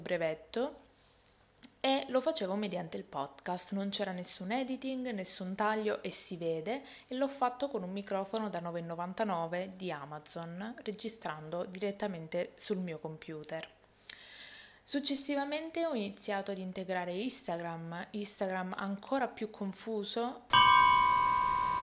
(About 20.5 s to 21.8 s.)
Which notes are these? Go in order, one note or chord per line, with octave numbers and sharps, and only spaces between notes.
B5 C6 D6 G6 C#7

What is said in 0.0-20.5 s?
brevetto e lo facevo mediante il podcast, non c'era nessun editing, nessun taglio e si vede. E l'ho fatto con un microfono da 9,99 di Amazon, registrando direttamente sul mio computer. Successivamente ho iniziato ad integrare Instagram, Instagram ancora più confuso